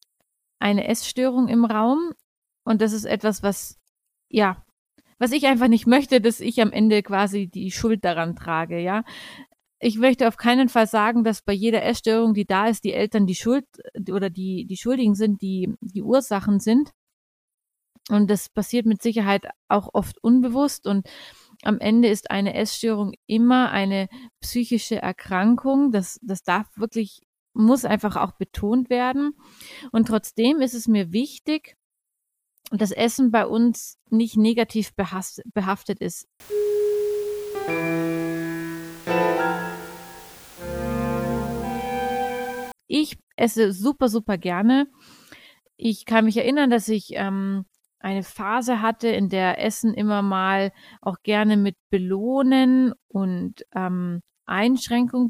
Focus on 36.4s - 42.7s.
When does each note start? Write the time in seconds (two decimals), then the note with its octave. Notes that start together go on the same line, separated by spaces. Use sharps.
36.50 G#4
37.55 G4
37.68 E3 D7
39.07 F3 E4 A4 B4 F#5 E7
39.36 G5 A#5 F6 G#6
40.59 C#2 F3 A#3
41.62 B3 G5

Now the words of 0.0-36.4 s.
eine Essstörung im Raum. Und das ist etwas, was ja was ich einfach nicht möchte, dass ich am Ende quasi die Schuld daran trage, ja. Ich möchte auf keinen Fall sagen, dass bei jeder Essstörung, die da ist, die Eltern die Schuld oder die, die Schuldigen sind, die, die Ursachen sind. Und das passiert mit Sicherheit auch oft unbewusst und am Ende ist eine Essstörung immer eine psychische Erkrankung. Das, das darf wirklich, muss einfach auch betont werden. Und trotzdem ist es mir wichtig, das Essen bei uns nicht negativ behaftet ist.